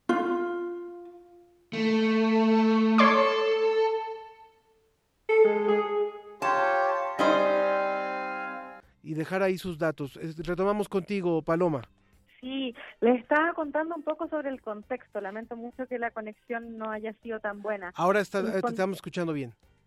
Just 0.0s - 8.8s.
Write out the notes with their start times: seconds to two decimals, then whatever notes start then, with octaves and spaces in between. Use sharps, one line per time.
0.09 F4
1.73 A3
2.98 A4 C#5 C6 D6
5.29 A4
5.45 G#3
5.68 G#4
6.42 F4 G4 C#5 A5
7.19 G3 C4 D#4 C5 F5 G#5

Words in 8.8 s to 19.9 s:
y dejar ahí sus datos. Retomamos contigo, Paloma. Sí, les estaba contando un poco sobre el contexto. Lamento mucho que la conexión no haya sido tan buena. Ahora está- El te estamos escuchando bien.